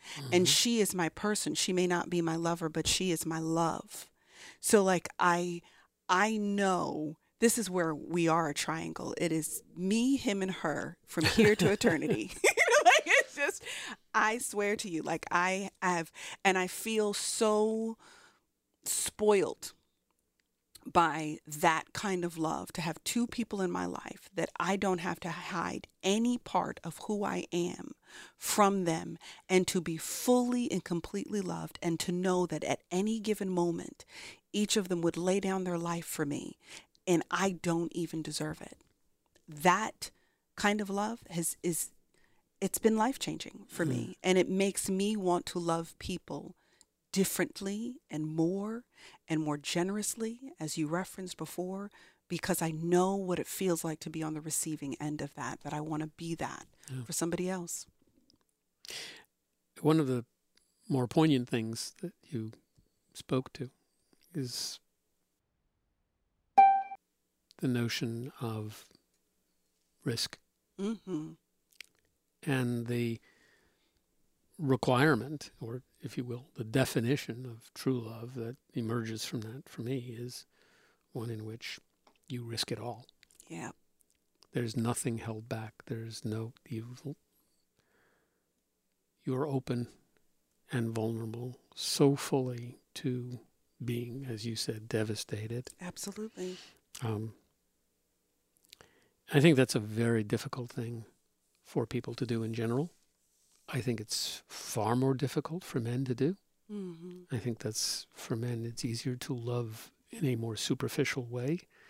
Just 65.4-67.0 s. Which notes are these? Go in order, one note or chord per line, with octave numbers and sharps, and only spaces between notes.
G5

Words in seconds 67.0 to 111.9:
the notion of risk. Hmm and the requirement, or if you will, the definition of true love that emerges from that for me is one in which you risk it all. Yeah. There's nothing held back. There's no you. You're open and vulnerable so fully to being, as you said, devastated. Absolutely. Um, I think that's a very difficult thing for people to do in general. I think it's far more difficult for men to do. hmm I think that's for men, it's easier to love in a more superficial way